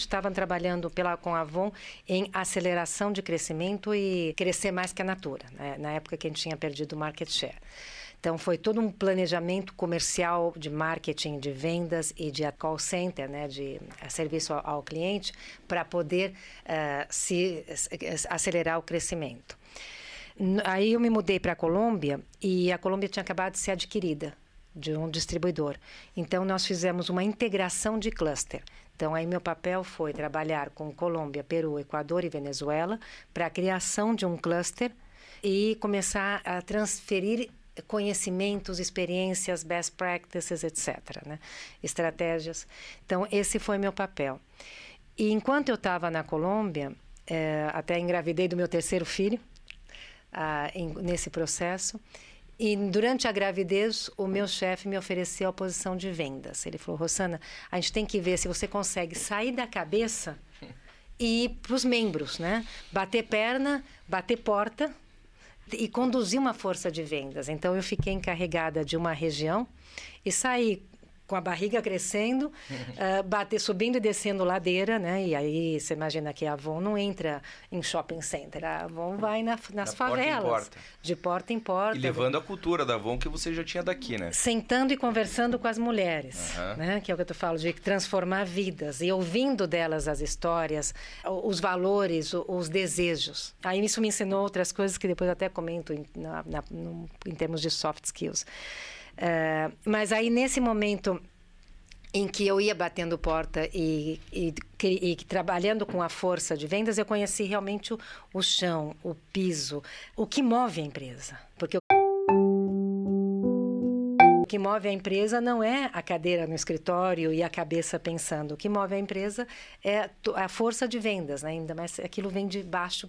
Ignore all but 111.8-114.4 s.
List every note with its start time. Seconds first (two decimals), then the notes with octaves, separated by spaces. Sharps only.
111.90 G4 G5
112.28 G3 A5
112.67 G3
113.06 G3
113.43 B3
113.81 B3
114.20 F3 G5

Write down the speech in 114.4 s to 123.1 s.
que move a empresa não é a cadeira no escritório e a cabeça pensando. O que move a empresa é a força de vendas, né? ainda mais aquilo vem de baixo